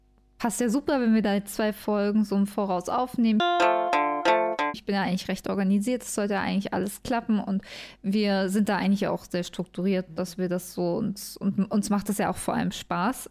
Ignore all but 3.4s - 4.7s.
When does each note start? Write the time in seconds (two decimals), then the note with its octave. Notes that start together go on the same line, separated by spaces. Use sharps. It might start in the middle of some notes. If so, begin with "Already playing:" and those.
Already playing: F4
3.60 F3 A3
3.93 D3
4.25 F3 A3
4.59 D3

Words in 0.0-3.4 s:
passt ja super, wenn wir da zwei Folgen so im Voraus aufnehmen.